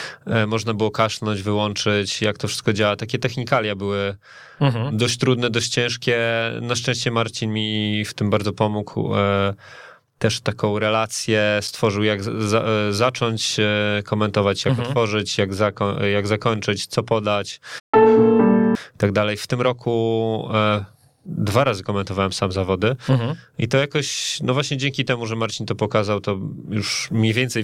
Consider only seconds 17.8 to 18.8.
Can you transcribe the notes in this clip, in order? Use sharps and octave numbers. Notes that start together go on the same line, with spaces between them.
A#2 A4
A#2
G3